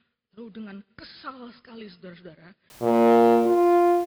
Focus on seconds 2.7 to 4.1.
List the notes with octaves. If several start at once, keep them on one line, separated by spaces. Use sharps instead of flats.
A#2
F4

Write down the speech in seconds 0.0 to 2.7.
Lalu dengan kesal sekali saudara-saudara,